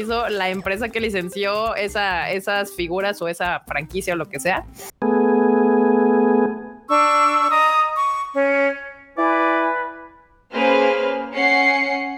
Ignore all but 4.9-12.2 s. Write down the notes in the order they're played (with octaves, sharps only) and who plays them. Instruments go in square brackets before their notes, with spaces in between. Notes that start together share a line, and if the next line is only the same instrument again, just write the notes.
[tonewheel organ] A3 B3 G#4
[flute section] D4 C#6 E6
D#5 A#5 D#6
C#6
C#4
[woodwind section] E4 G#5 [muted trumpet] B4 [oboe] D5
[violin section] A#3 C#4 G#4 B4 C5 F6
C#4 F#5 C7 C#7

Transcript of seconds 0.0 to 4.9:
hizo la empresa que licenció esa, esas figuras o esa franquicia o lo que sea